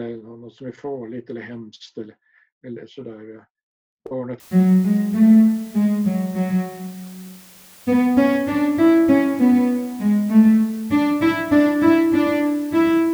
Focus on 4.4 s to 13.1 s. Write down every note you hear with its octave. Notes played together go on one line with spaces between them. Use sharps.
F#3
G#3
A3
G#3
F#3
F#3
B3
C#4
D4
E4
C#4
B3
G#3
A3
D4
E4
D4
E4
D4
E4